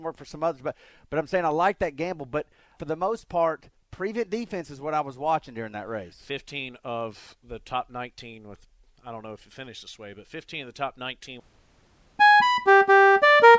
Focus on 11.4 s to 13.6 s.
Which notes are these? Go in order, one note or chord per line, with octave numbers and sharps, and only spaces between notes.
G#5
B5
G4
G4
D5
A#4